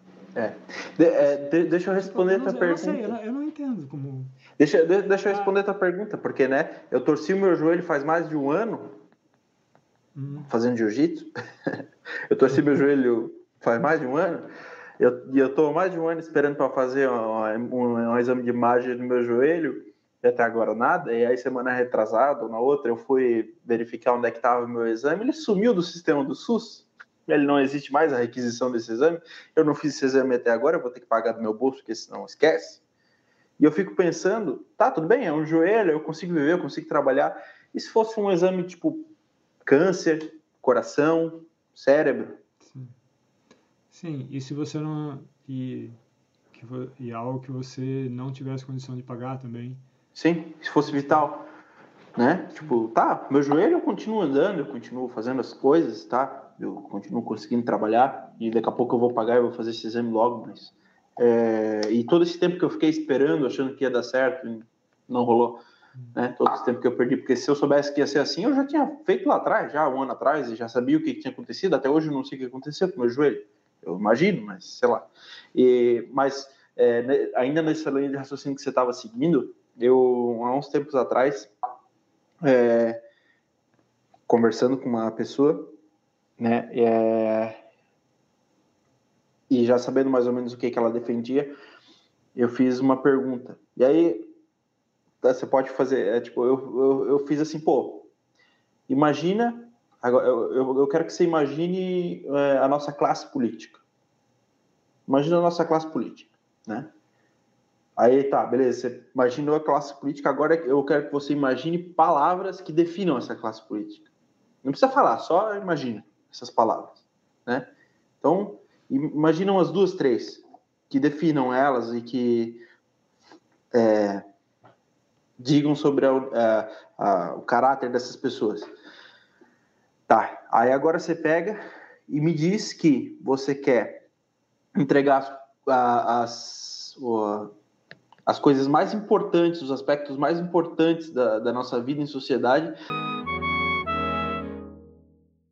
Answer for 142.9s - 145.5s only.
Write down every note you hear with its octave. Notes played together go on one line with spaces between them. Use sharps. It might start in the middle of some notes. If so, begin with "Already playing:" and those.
Already playing: D#3 G#3 B3 D#6
E2 C#3 F#3 C#6
C#6
E2 D#3 G#3 C#4 E5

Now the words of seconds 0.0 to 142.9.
é. De, é de, deixa eu responder a tua pergunta. Sei, eu, não, eu não entendo como. Deixa, de, deixa eu ah. responder a tua pergunta, porque né, eu torci o meu joelho faz mais de um ano hum. fazendo jiu-jitsu. eu torci meu joelho faz mais de um ano. E eu, eu tô mais de um ano esperando para fazer um, um, um, exame de imagem do meu joelho. e até agora nada. E aí, semana retrasada ou na outra, eu fui verificar onde é que estava o meu exame. Ele sumiu do sistema do SUS. Ele não existe mais a requisição desse exame. Eu não fiz esse exame até agora, eu vou ter que pagar do meu bolso, porque senão esquece. E eu fico pensando, tá, tudo bem, é um joelho, eu consigo viver, eu consigo trabalhar. E se fosse um exame tipo câncer, coração, cérebro? Sim. Sim, e se você não. E, que, e algo que você não tivesse condição de pagar também. Sim, se fosse vital. Né? Tipo, tá, meu joelho eu continuo andando, eu continuo fazendo as coisas, tá? Eu continuo conseguindo trabalhar e daqui a pouco eu vou pagar e vou fazer esse exame logo, mas. É, e todo esse tempo que eu fiquei esperando, achando que ia dar certo, não rolou. Né? Todo esse tempo que eu perdi, porque se eu soubesse que ia ser assim, eu já tinha feito lá atrás, já um ano atrás, e já sabia o que, tinha acontecido. Até hoje eu não sei o que aconteceu com meu joelho eu imagino, mas sei lá. E, mas é, ainda nessa linha de raciocínio que você estava seguindo, eu há uns tempos atrás, é, conversando com uma pessoa, né, é, e já sabendo mais ou menos o que, que ela defendia, eu fiz uma pergunta. E aí você pode fazer, é, tipo, eu, eu, eu fiz assim, pô, imagina Agora, eu, eu, eu quero que você imagine é, a nossa classe política. Imagina a nossa classe política, né? Aí tá, beleza, você imaginou a classe política, agora eu quero que você imagine palavras que definam essa classe política. Não precisa falar, só imagina essas palavras, né? Então, imagina umas duas, três que definam elas e que é, digam sobre a, a, a, o caráter dessas pessoas. Tá, aí agora você pega e me diz que você quer entregar as, as, as coisas mais importantes, os aspectos mais importantes da, da nossa vida em sociedade